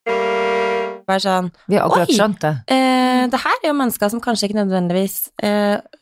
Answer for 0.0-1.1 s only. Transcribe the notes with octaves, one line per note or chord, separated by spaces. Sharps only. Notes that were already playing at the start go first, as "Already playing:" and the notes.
G3 A3 A#3 A#4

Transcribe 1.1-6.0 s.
bare sånn, Vi har akkurat skjønt det. eh, det her er jo mennesker som kanskje ikke nødvendigvis eh,